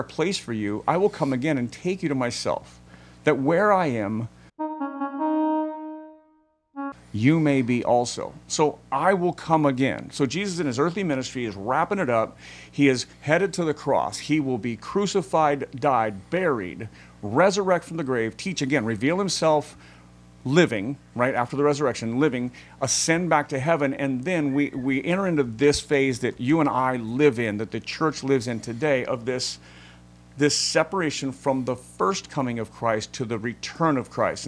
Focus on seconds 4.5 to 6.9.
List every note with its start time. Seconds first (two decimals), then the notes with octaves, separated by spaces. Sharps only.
4.60 D#4
4.80 C#4
5.00 C#4
5.20 D#4
6.77 C#4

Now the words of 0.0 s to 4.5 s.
place for you, I will come again and take you to myself, that where I am,